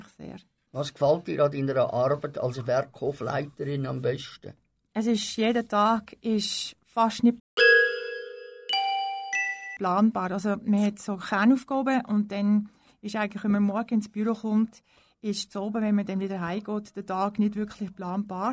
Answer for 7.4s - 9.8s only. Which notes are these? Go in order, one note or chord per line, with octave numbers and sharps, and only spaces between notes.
G#4 A#4 B4 G#6 E7
G5 F#7
B6 E7